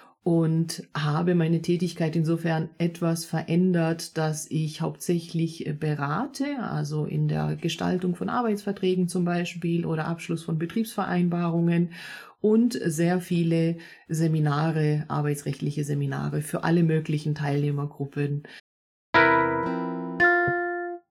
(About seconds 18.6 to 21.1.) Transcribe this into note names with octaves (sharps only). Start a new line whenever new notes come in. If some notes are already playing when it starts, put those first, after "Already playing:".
E2 C3 E4 A#4 B4
F3 C4
F4 F6 A6